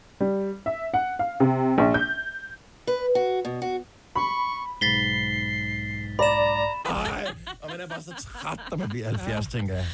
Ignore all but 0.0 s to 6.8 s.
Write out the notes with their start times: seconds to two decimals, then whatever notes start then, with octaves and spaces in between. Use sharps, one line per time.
0.20 G3
0.66 E5
0.94 F#5
1.19 F5
1.40 C3
1.78 A#1
1.94 G6
2.87 B4
3.15 F#4
3.45 B2
3.62 F#4
4.15 B5 C#6
4.81 B1 G#2 A6 B6 C7 G7
6.19 D5 A#5 B5 E7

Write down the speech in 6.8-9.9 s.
Ej, og man er bare så træt, når man bliver 70, tænker jeg.